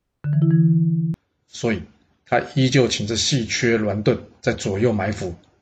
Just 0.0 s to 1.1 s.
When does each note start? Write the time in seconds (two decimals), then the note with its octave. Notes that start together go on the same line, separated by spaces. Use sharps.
0.24 D3
0.33 E3
0.42 E4
0.51 E3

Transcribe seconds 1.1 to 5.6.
所以他依旧请着细缺鸾盾在左右埋伏，